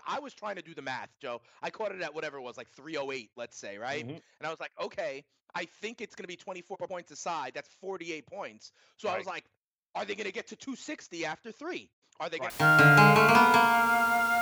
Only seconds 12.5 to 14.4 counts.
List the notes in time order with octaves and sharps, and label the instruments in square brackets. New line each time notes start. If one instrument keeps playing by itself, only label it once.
[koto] D#3 [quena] F5
[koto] D3
G#3
[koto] A3 [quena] F5
[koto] A#3
B3
A#3